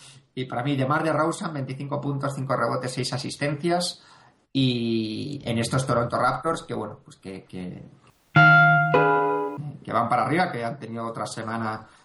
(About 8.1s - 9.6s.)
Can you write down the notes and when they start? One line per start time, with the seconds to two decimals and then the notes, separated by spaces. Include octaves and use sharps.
8.36 D#3 F5
8.94 D4 G#4 B4